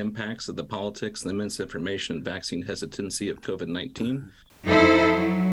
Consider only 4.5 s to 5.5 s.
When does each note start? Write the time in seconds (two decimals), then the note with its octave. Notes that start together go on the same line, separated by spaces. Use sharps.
4.64 F2 D#4 E4 A4 C5
5.14 F#3